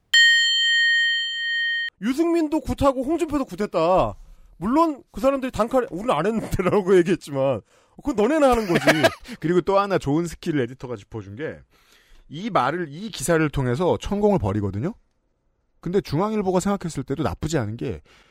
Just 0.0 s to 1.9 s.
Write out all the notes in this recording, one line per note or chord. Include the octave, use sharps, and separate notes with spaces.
A#6 G7